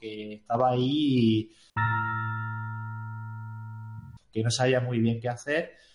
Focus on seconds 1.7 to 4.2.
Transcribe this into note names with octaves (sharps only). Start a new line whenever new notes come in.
A2 A#5 E6 F6 A6 A#6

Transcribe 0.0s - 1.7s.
Que estaba ahí y